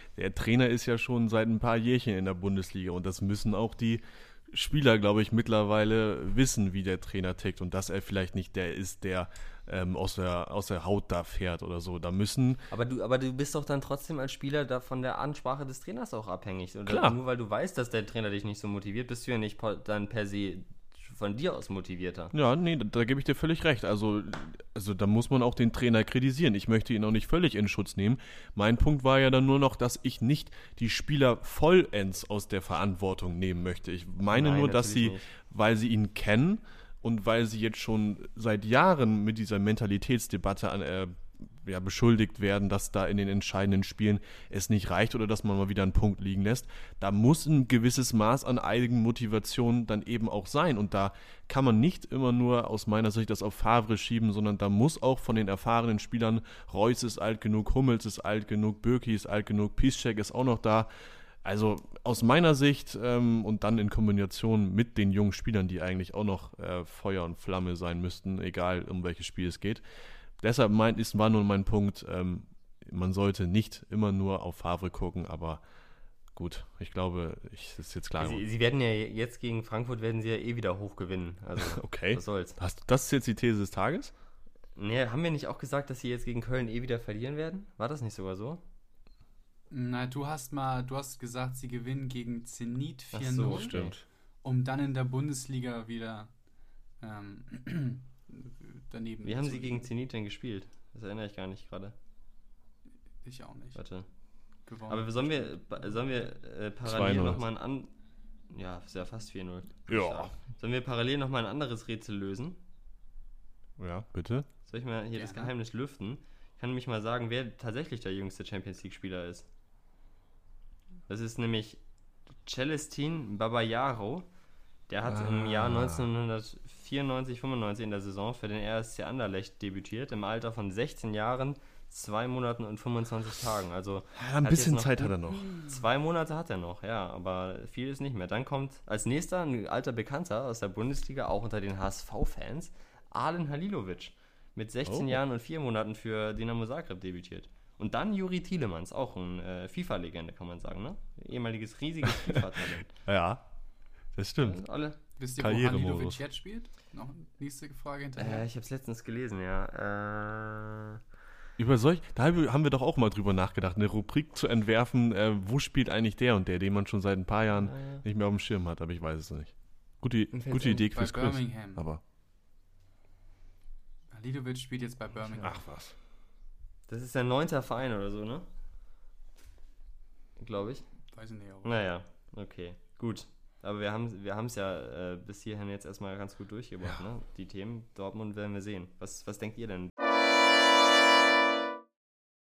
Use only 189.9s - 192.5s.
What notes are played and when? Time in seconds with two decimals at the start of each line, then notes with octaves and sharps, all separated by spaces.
190.00 A#3 C#4 E4 B4 D5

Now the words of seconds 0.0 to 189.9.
der Trainer ist ja schon seit ein paar Jährchen in der Bundesliga und das müssen auch die Spieler, glaube ich, mittlerweile wissen, wie der Trainer tickt und dass er vielleicht nicht der ist, der ähm, aus, der, aus der Haut da fährt oder so. Da müssen. Aber du, aber du bist doch dann trotzdem als Spieler da von der Ansprache des Trainers auch abhängig. Oder Klar. Nur weil du weißt, dass der Trainer dich nicht so motiviert, bist du ja nicht dann per se von dir aus motivierter. Ja, nee, da, da gebe ich dir völlig recht. Also, also da muss man auch den Trainer kritisieren. Ich möchte ihn auch nicht völlig in Schutz nehmen. Mein Punkt war ja dann nur noch, dass ich nicht die Spieler vollends aus der Verantwortung nehmen möchte. Ich meine Nein, nur, dass sie, nicht. weil sie ihn kennen und weil sie jetzt schon seit Jahren mit dieser Mentalitätsdebatte an, äh, ja, beschuldigt werden, dass da in den entscheidenden Spielen es nicht reicht oder dass man mal wieder einen Punkt liegen lässt. Da muss ein gewisses Maß an Eigenmotivation dann eben auch sein. Und da kann man nicht immer nur aus meiner Sicht das auf Favre schieben, sondern da muss auch von den erfahrenen Spielern, Reus ist alt genug, Hummels ist alt genug, Birki ist alt genug, Piszczek ist auch noch da. Also aus meiner Sicht ähm, und dann in Kombination mit den jungen Spielern, die eigentlich auch noch äh, Feuer und Flamme sein müssten, egal um welches Spiel es geht, deshalb mein, ist, war nur mein Punkt, ähm, man sollte nicht immer nur auf Favre gucken, aber gut, ich glaube, ich ist jetzt klar. Sie, Sie, werden ja jetzt gegen Frankfurt werden sie ja eh wieder hoch gewinnen. Also, okay. Was soll's. Hast, das ist jetzt die These des Tages? Nee, haben wir nicht auch gesagt, dass sie jetzt gegen Köln eh wieder verlieren werden? War das nicht sogar so? Na, du hast mal, du hast gesagt, sie gewinnen gegen Zenit 4-0. So, stimmt. Um dann in der Bundesliga wieder ähm, daneben. Wie haben sie gegen Zenit denn gespielt? Das erinnere ich gar nicht gerade. Ich auch nicht. Warte. Gewonnen. Aber sollen wir, sollen wir äh, parallel nochmal ein an. Ja, ist ja fast 4-0. Ja. Sollen wir parallel nochmal ein anderes Rätsel lösen? Ja, bitte. Soll ich mal hier ja. das Geheimnis lüften? Ich kann nämlich mal sagen, wer tatsächlich der jüngste Champions League-Spieler ist. Das ist nämlich Celestin Babayaro. Der hat ah. im Jahr 1994, 95 in der Saison für den RSC Anderlecht debütiert, im Alter von 16 Jahren, 2 Monaten und 25 Tagen. Also ja, ein bisschen Zeit hat er noch. Zwei Monate hat er noch, ja, aber viel ist nicht mehr. Dann kommt als nächster ein alter Bekannter aus der Bundesliga, auch unter den HSV-Fans, Alen Halilovic. Mit 16 oh. Jahren und 4 Monaten für Dinamo Zagreb debütiert. Und dann Juri Tielemans, auch ein äh, FIFA-Legende, kann man sagen, ne? Ehemaliges riesiges FIFA-Talent. ja, das stimmt. alle. Wisst ihr, wo Halilovic jetzt spielt? Noch eine nächste Frage hinterher. Äh, ich habe es letztens gelesen, ja. Äh, über solch, da haben wir doch auch mal drüber nachgedacht, eine Rubrik zu entwerfen, äh, wo spielt eigentlich der und der, den man schon seit ein paar Jahren ja, ja. nicht mehr auf dem Schirm hat, aber ich weiß es nicht. Gute, gute Idee fürs Quiz. Aber Lidovic spielt jetzt bei Birmingham. Ach was. Das ist der neunte Verein oder so, ne? Glaube ich. Weiß ich nicht. Auch. Naja, okay, gut. Aber wir haben wir es ja äh, bis hierhin jetzt erstmal ganz gut durchgebracht, ja. ne? Die Themen. Dortmund werden wir sehen. Was, was denkt ihr denn?